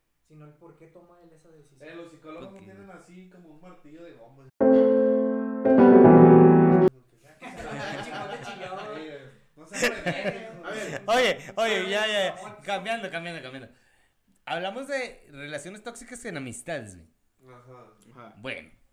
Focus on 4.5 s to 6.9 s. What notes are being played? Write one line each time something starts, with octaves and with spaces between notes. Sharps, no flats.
A3 C4
A3 C4
G3 B3
F#3 A3
E3 G3
F#3
F#3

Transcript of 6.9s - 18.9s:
porque ya que. Sí, güey. No se Oye, oye, ya, ya, ya. Cambiando, cambiando, cambiando. Hablamos de relaciones tóxicas en amistades, güey. Ajá. Ajá. Bueno,